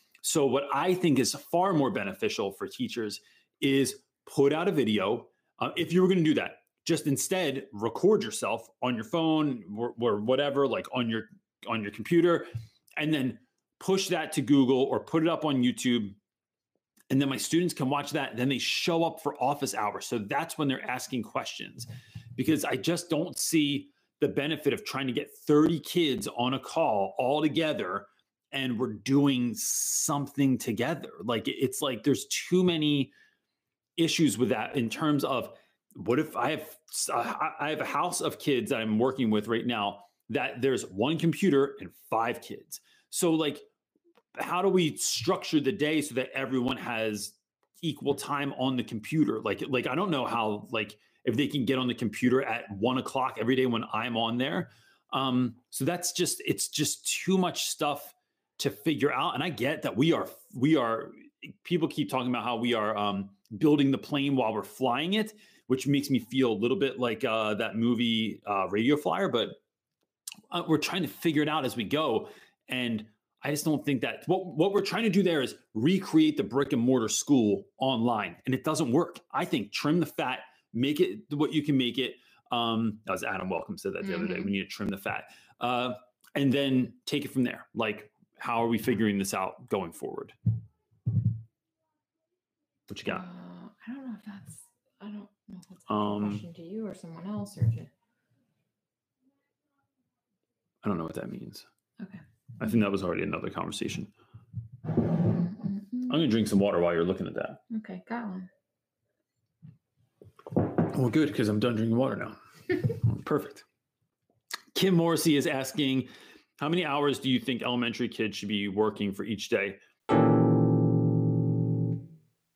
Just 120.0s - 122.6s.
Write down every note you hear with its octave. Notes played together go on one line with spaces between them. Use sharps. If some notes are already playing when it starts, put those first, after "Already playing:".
A#2 D#3 E3 C#4 G4 A4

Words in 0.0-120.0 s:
So, what I think is far more beneficial for teachers is put out a video. Uh, if you were going to do that, just instead record yourself on your phone or, or whatever, like on your on your computer, and then push that to Google or put it up on YouTube. And then my students can watch that. Then they show up for office hours. So that's when they're asking questions because I just don't see the benefit of trying to get 30 kids on a call all together and we're doing something together. Like it's like there's too many issues with that in terms of what if I have I have a house of kids that I'm working with right now that there's one computer and five kids. So like how do we structure the day so that everyone has equal time on the computer? Like like I don't know how like if they can get on the computer at one o'clock every day when I'm on there. Um, so that's just it's just too much stuff to figure out. And I get that we are we are people keep talking about how we are um, building the plane while we're flying it, which makes me feel a little bit like uh, that movie uh, Radio Flyer. But uh, we're trying to figure it out as we go, and I just don't think that what what we're trying to do there is recreate the brick and mortar school online, and it doesn't work. I think trim the fat make it what you can make it. Um, that was Adam Welcome said that the other day. Mhm. We need to trim the fat, uh, and then take it from there. Like, how are we figuring this out going forward? What you got? Uh, I don't know if that's. I don't know if that's a Um, question to you or someone else or to. I don't know what that means. Okay. I think that was already another conversation. Mm, mm, mm. I'm gonna drink some water while you're looking at that. Okay, got one. Well, good because I'm done drinking water now. Perfect. Kim Morrissey is asking, how many hours do you think elementary kids should be working for each day?